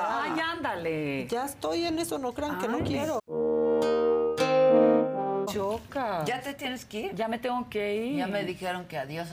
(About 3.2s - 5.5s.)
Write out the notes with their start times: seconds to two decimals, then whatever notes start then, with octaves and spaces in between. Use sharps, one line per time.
3.30 D#2 A#4
3.82 D#4
4.38 D#3 C4
4.70 A#3 B3 D#4
5.14 G3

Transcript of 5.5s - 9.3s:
me choca. ¿Ya te tienes que ir? Ya me tengo que ir. Ya me dijeron que adiós.